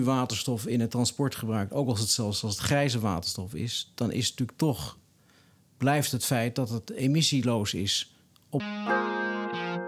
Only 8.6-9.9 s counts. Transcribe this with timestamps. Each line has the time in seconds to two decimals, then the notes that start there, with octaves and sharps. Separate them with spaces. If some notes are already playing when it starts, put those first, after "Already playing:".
Already playing: G#3
8.86 A#3 F4 G#4 C5
9.54 F3